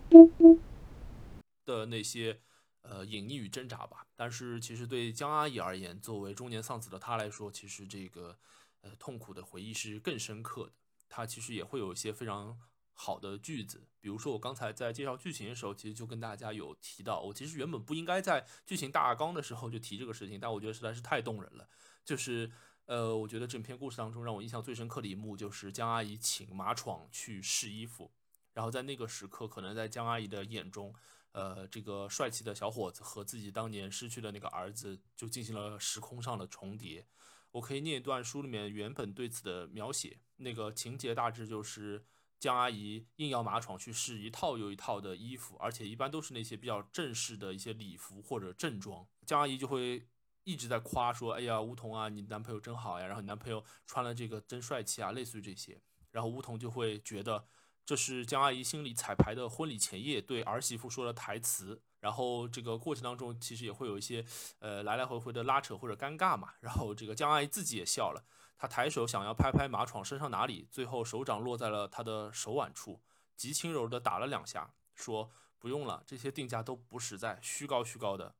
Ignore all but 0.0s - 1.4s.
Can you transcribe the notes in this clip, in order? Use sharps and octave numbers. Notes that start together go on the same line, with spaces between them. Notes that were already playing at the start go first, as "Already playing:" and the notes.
E4
E4